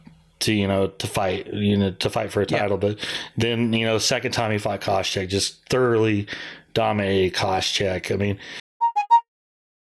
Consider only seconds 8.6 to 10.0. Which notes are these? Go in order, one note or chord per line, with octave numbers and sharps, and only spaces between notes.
A#5
G#5
A#5